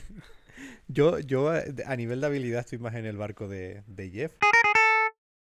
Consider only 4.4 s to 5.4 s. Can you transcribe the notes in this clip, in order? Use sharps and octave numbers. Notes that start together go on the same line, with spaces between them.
G#4
A#4
G#4
A4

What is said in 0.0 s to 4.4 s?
Yo, yo eh, a nivel de habilidad estoy más en el barco de, de Jeff.